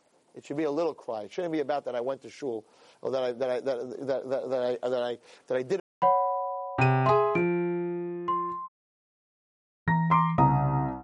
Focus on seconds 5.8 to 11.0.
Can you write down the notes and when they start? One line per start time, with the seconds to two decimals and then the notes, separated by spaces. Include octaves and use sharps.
6.02 C#5 F#5 B5
6.78 C3 D#7
7.06 G#4 E5 C6
7.35 F3 D7
8.28 C6
9.88 E3 A#5 A#6
10.10 A#5 C6 D6
10.38 C2 C#3 A#5 D#6